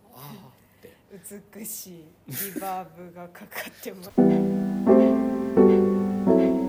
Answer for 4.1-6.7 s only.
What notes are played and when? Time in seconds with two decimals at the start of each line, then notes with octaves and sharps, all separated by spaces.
4.17 E3 G3 B3
4.87 A3 C4 G4 C5
5.57 G3 B3 F#4 A4
6.26 F#3 C4 E4 A4